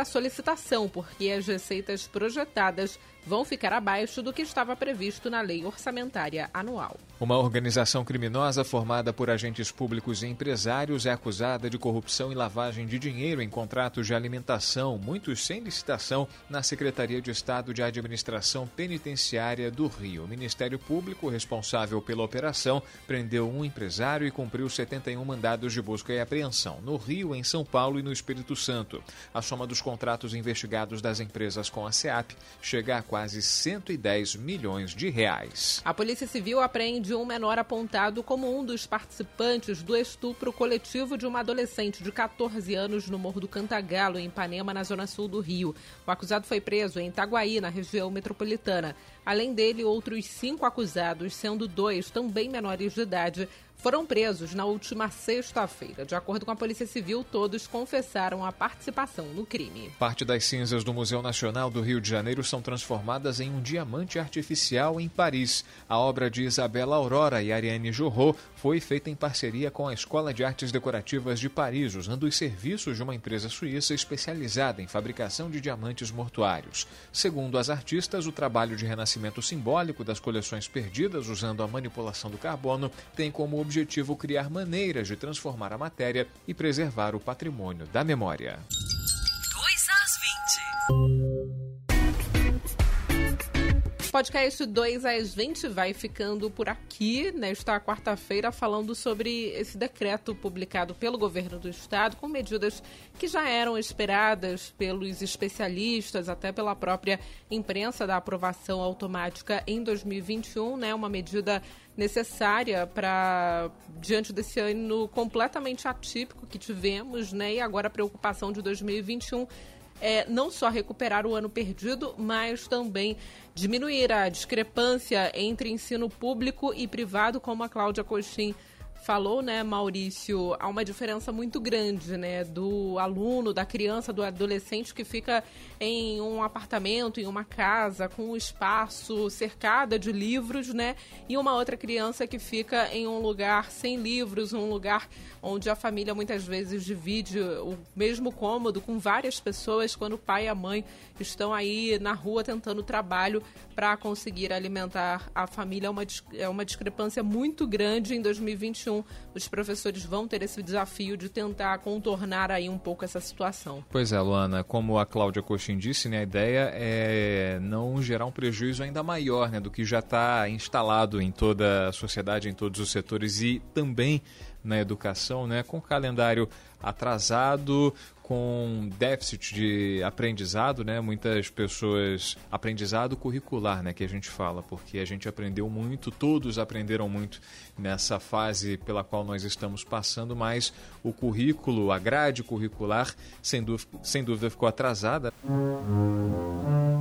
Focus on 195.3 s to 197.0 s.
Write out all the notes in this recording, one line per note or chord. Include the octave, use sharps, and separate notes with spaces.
C#3
G#2
F2
D3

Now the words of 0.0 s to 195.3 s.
a solicitação, porque as receitas projetadas vão ficar abaixo do que estava previsto na lei orçamentária anual. Uma organização criminosa formada por agentes públicos e empresários é acusada de corrupção e lavagem de dinheiro em contratos de alimentação, muitos sem licitação, na Secretaria de Estado de Administração Penitenciária do Rio. O Ministério Público, responsável pela operação, prendeu um empresário e cumpriu 71 mandados de busca e apreensão no Rio, em São Paulo e no Espírito Santo. A soma dos contratos investigados das empresas com a SEAP chega a quase 110 milhões de reais. A Polícia Civil apreende um menor apontado como um dos participantes do estupro coletivo de uma adolescente de 14 anos no Morro do Cantagalo, em Ipanema, na zona sul do Rio. O acusado foi preso em Itaguaí, na região metropolitana. Além dele, outros cinco acusados, sendo dois também menores de idade, foram presos na última sexta-feira. De acordo com a Polícia Civil, todos confessaram a participação no crime. Parte das cinzas do Museu Nacional do Rio de Janeiro são transformadas em um diamante artificial em Paris. A obra de Isabela Aurora e Ariane Jorro foi feita em parceria com a Escola de Artes Decorativas de Paris, usando os serviços de uma empresa suíça especializada em fabricação de diamantes mortuários. Segundo as artistas, o trabalho de renascimento simbólico das coleções perdidas usando a manipulação do carbono tem como objetivo criar maneiras de transformar a matéria e preservar o patrimônio da memória. 2 às 20 podcast 2 às 20 vai ficando por aqui nesta quarta-feira falando sobre esse decreto publicado pelo governo do estado com medidas que já eram esperadas pelos especialistas, até pela própria imprensa da aprovação automática em 2021, né? Uma medida necessária para diante desse ano completamente atípico que tivemos, né? E agora a preocupação de 2021 é não só recuperar o ano perdido, mas também diminuir a discrepância entre ensino público e privado, como a Cláudia Coxim falou, né, Maurício, há uma diferença muito grande, né, do aluno, da criança, do adolescente que fica em um apartamento, em uma casa, com um espaço cercada de livros, né, e uma outra criança que fica em um lugar sem livros, um lugar onde a família muitas vezes divide o mesmo cômodo com várias pessoas quando o pai e a mãe estão aí na rua tentando trabalho para conseguir alimentar a família. É uma, é uma discrepância muito grande em 2021 então, os professores vão ter esse desafio de tentar contornar aí um pouco essa situação. Pois é, Luana, como a Cláudia Coxin disse, né, a ideia é não gerar um prejuízo ainda maior né, do que já está instalado em toda a sociedade, em todos os setores e também na educação, né, com o calendário atrasado, com déficit de aprendizado, né? Muitas pessoas aprendizado curricular, né, que a gente fala, porque a gente aprendeu muito, todos aprenderam muito nessa fase pela qual nós estamos passando, mas o currículo, a grade curricular, sem dúvida, sem dúvida ficou atrasada,